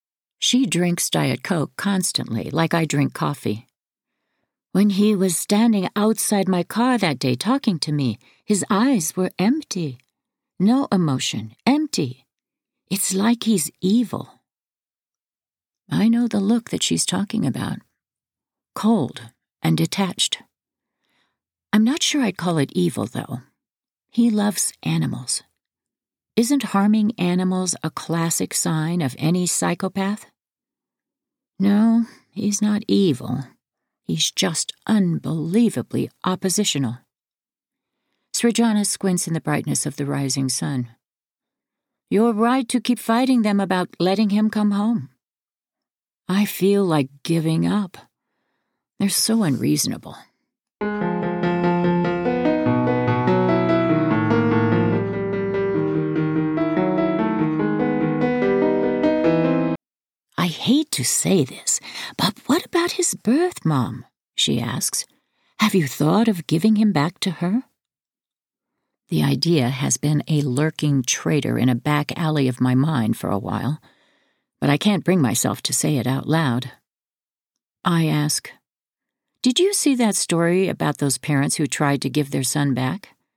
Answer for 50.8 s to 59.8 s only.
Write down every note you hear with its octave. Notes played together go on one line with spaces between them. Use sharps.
G#3
F3
F3
F3
F3
F3
F3
B3
D#4
B2
B3
B2
F#3
E4
E4
D#3
A2
A#3
A2
F3
G3
G3
G3
G3
D#3
D#3
D#3
D#3
E4
F#3
E4
A3
D#3
G#3
B3
D#3
B3
G3
D#4
B3
D#4
E3
C4